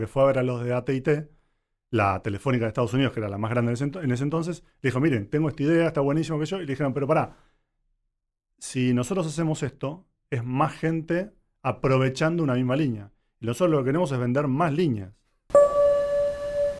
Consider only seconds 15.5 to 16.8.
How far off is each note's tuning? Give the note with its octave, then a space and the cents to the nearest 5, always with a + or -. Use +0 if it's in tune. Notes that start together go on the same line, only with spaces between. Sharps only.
D5 -35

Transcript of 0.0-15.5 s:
fue a ver a los de AT&T, la telefónica de Estados Unidos, que era la más grande en ese entonces, le dijo, miren, tengo esta idea, está buenísimo que yo, y le dijeron, pero pará, si nosotros hacemos esto, es más gente aprovechando una misma línea. Y nosotros lo que queremos es vender más líneas.